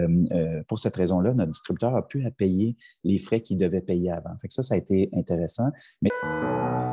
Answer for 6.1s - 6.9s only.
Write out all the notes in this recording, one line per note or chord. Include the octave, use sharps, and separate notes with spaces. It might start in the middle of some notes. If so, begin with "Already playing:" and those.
Already playing: B4
D#2
B1
B2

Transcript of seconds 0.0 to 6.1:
pour cette raison-là, notre distributeur a pu payer les frais qu'il devait payer avant. Fait ça, ça a été intéressant, mais